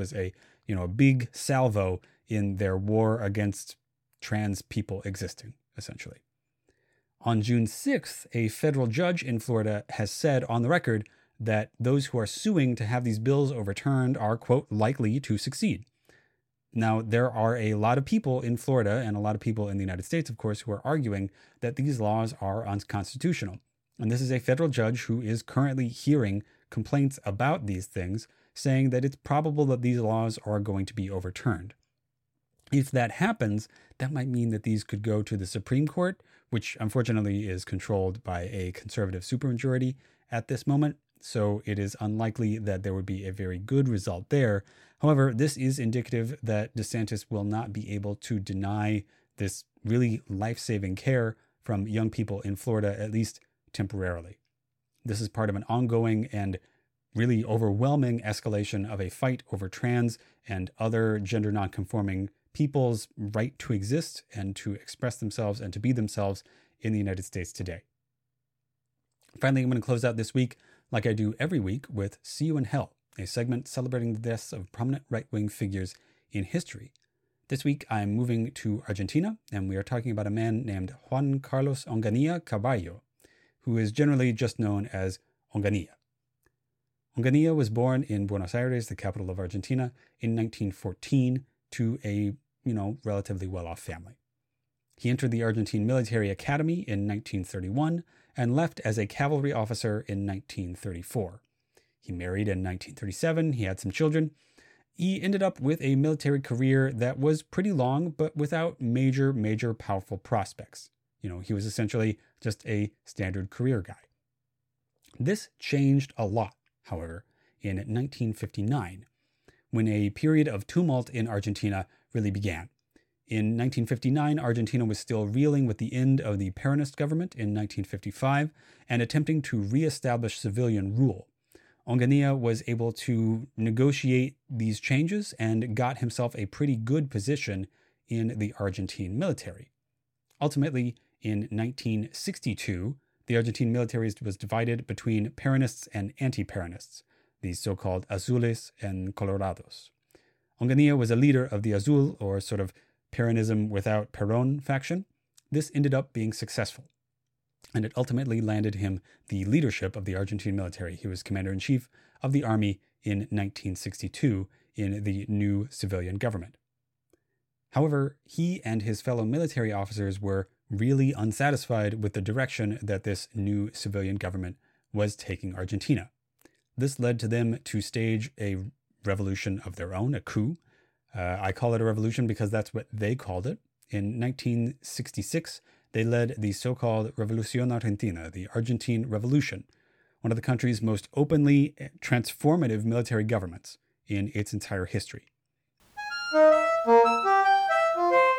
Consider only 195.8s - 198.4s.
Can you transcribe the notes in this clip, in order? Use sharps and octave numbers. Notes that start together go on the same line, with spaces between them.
G#5
F6
D#4
E5
A#3
E6
G4
G5
E5
F4
C5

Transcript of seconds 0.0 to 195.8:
was a, you know, a big salvo in their war against trans people existing. essentially. On June 6th, a federal judge in Florida has said on the record that those who are suing to have these bills overturned are, quote, likely to succeed. Now, there are a lot of people in Florida and a lot of people in the United States, of course, who are arguing that these laws are unconstitutional. And this is a federal judge who is currently hearing complaints about these things, saying that it's probable that these laws are going to be overturned. If that happens, that might mean that these could go to the Supreme Court, which unfortunately is controlled by a conservative supermajority at this moment. So it is unlikely that there would be a very good result there. However, this is indicative that DeSantis will not be able to deny this really life saving care from young people in Florida, at least temporarily. This is part of an ongoing and really overwhelming escalation of a fight over trans and other gender nonconforming people's right to exist and to express themselves and to be themselves in the United States today. Finally, I'm going to close out this week, like I do every week, with See You in Hell, a segment celebrating the deaths of prominent right wing figures in history. This week, I'm moving to Argentina, and we are talking about a man named Juan Carlos Onganía Carballo, who is generally just known as Onganía. Onganía was born in Buenos Aires, the capital of Argentina, in 1914 to a, you know, relatively well-off family. He entered the Argentine Military Academy in 1931 and left as a cavalry officer in 1934. He married in 1937, he had some children. He ended up with a military career that was pretty long, but without major, major powerful prospects. You know, he was essentially just a standard career guy. This changed a lot, however, in 1959, when a period of tumult in Argentina really began. In 1959, Argentina was still reeling with the end of the Peronist government in 1955 and attempting to reestablish civilian rule. Onganía was able to negotiate these changes and got himself a pretty good position in the Argentine military. Ultimately, in 1962, the Argentine military was divided between Peronists and anti Peronists, the so called Azules and Colorados. Onganía was a leader of the Azul, or sort of Peronism without Peron faction. This ended up being successful, and it ultimately landed him the leadership of the Argentine military. He was commander in chief of the army in 1962 in the new civilian government. However, he and his fellow military officers were really unsatisfied with the direction that this new civilian government was taking Argentina. This led to them to stage a revolution of their own, a coup. Uh, I call it a revolution because that's what they called it. In 1966, they led the so called Revolucion Argentina, the Argentine Revolution, one of the country's most openly transformative military governments in its entire history.